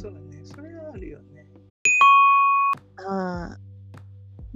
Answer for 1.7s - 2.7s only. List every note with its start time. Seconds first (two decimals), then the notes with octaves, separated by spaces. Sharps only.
1.85 D#7
2.01 C#6